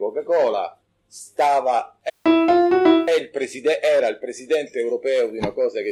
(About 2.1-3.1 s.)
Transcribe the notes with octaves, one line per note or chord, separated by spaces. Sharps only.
E4
F4
F#4
E4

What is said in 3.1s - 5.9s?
il preside, era il presidente europeo di una cosa che